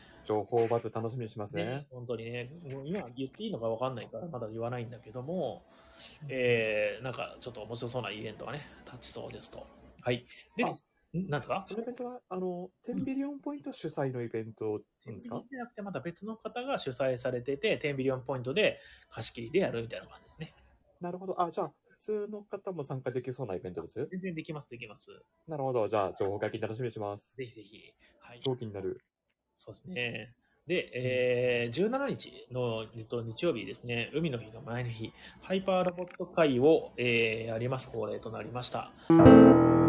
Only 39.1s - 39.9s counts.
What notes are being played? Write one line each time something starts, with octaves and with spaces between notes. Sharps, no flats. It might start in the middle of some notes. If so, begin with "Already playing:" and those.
Already playing: E3
E1
A3 C4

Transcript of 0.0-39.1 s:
情報バズ楽しみにしますねね。、本当にね、もう今言っていいのかわかんないからまだ言わないんだけども、えー、なんかちょっと面白そうなイベントがね、立ちそうですと。はい。で、なんですか？このイベントは、あの、10ビリオンポイント主催のイベントなんですか？テンビリオンじゃなくてまた別の方が主催されてて、10ビリオンポイントで貸し切りでやるみたいな感じですね。なるほど。あ、じゃあ、普通の方も参加できそうなイベントです全然できます、できます。なるほど。じゃあ、情報解禁楽しみにします。ぜひぜひ。はい。超気になる。そうですね。で、えー、17日の、えっと、日曜日ですね、海の日の前の日、ハイパーロボット会を、えー、やります恒例となりました。